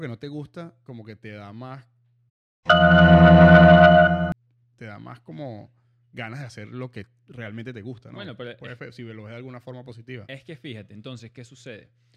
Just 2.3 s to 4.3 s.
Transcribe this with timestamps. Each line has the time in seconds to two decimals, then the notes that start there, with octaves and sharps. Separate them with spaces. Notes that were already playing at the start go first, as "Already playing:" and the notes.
2.70 E2 F3 D#5 F5 F#6